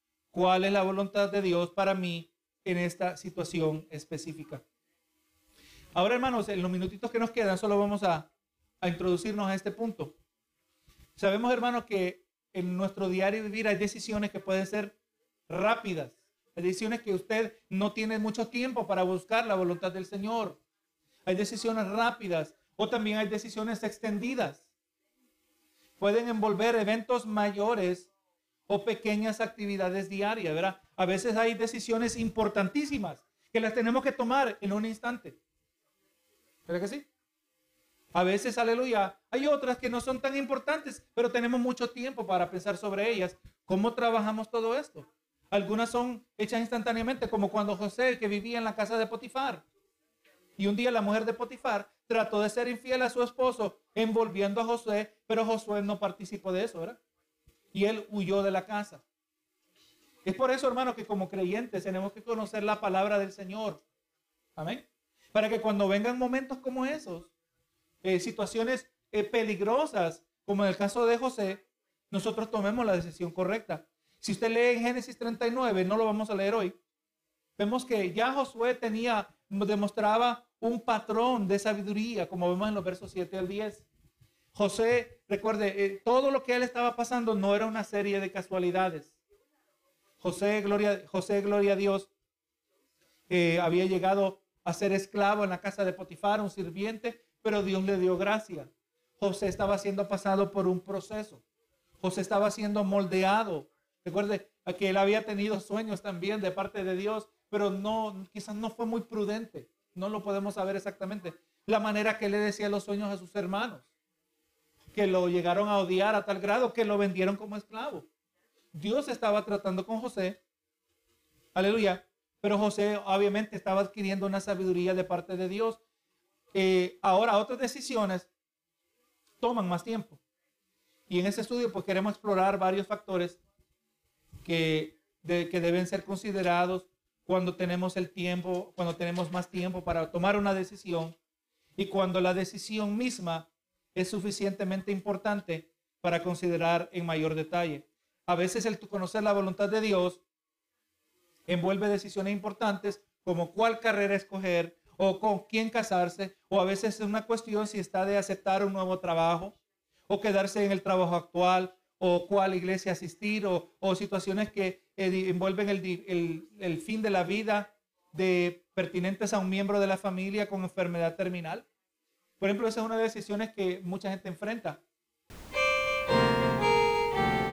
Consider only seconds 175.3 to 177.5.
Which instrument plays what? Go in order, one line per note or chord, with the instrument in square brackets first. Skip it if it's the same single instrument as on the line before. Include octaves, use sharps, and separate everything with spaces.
[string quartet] C5 D5
D2 C3 F3 A#3 A#4 C5
G#4 A#4
D2 C3 F3 A#3 G4 A4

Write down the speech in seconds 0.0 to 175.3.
¿cuál es la voluntad de Dios para mí en esta situación específica? Ahora, hermanos, en los minutitos que nos quedan, solo vamos a, a introducirnos a este punto. Sabemos, hermanos, que en nuestro diario vivir hay decisiones que pueden ser rápidas. Hay decisiones que usted no tiene mucho tiempo para buscar la voluntad del Señor. Hay decisiones rápidas o también hay decisiones extendidas pueden envolver eventos mayores o pequeñas actividades diarias, ¿verdad? A veces hay decisiones importantísimas que las tenemos que tomar en un instante. ¿Verdad que sí? A veces, aleluya, hay otras que no son tan importantes, pero tenemos mucho tiempo para pensar sobre ellas. ¿Cómo trabajamos todo esto? Algunas son hechas instantáneamente, como cuando José, que vivía en la casa de Potifar, y un día la mujer de Potifar trató de ser infiel a su esposo, envolviendo a José, pero Josué no participó de eso, ¿verdad? Y él huyó de la casa. Es por eso, hermano, que como creyentes tenemos que conocer la palabra del Señor. Amén. Para que cuando vengan momentos como esos, eh, situaciones eh, peligrosas, como en el caso de José, nosotros tomemos la decisión correcta. Si usted lee en Génesis 39, no lo vamos a leer hoy, vemos que ya Josué tenía, demostraba un patrón de sabiduría, como vemos en los versos 7 al 10. José, recuerde, eh, todo lo que él estaba pasando no era una serie de casualidades. José, gloria, José, gloria a Dios, había llegado a ser esclavo en la casa de Potifar, un sirviente, pero Dios le dio gracia. José estaba siendo pasado por un proceso. José estaba siendo moldeado. Recuerde que él había tenido sueños también de parte de Dios, pero no, quizás no fue muy prudente. No lo podemos saber exactamente. La manera que le decía los sueños a sus hermanos, que lo llegaron a odiar a tal grado que lo vendieron como esclavo. Dios estaba tratando con José. Aleluya. Pero José obviamente estaba adquiriendo una sabiduría de parte de Dios eh, ahora otras decisiones toman más tiempo. Y en ese estudio pues queremos explorar varios factores que, deben ser considerados cuando tenemos el tiempo, cuando tenemos más tiempo para tomar una decisión y cuando la decisión misma es suficientemente importante para considerar en mayor detalle. A veces el conocer la voluntad de Dios envuelve decisiones importantes como cuál carrera escoger, o con quién casarse, o a veces es una cuestión si está de aceptar un nuevo trabajo, o quedarse en el trabajo actual, o cuál iglesia asistir, o, situaciones que eh, envuelven el, fin de la vida de pertinentes a un miembro de la familia con enfermedad terminal. Por ejemplo, esa es una de las decisiones que mucha gente enfrenta.